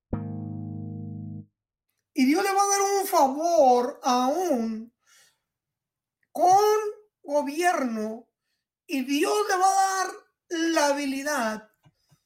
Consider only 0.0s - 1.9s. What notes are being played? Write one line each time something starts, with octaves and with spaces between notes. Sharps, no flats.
G#2 D#3 A#3